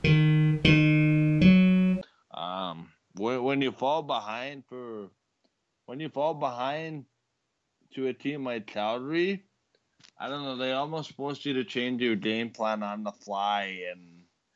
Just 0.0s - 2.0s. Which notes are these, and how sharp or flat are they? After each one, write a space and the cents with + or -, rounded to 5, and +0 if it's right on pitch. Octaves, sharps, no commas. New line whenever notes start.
D#3 -20
D#3 -30
F#3 +5